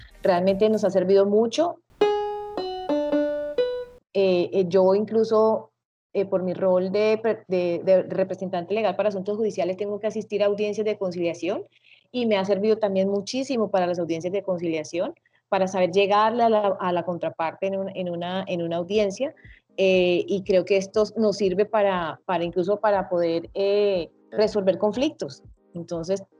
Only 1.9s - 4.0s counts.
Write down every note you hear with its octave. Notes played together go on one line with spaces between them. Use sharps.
G#4
F#4
D4
D4
B4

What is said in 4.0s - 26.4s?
Eh, eh, yo incluso eh, por mi rol de, de, representante legal para asuntos judiciales tengo que asistir a audiencias de conciliación y me ha servido también muchísimo para las audiencias de conciliación, para saber llegarle a la, a la contraparte en, en, una, en una audiencia. y creo que esto nos sirve para, para incluso para poder resolver conflictos. Entonces,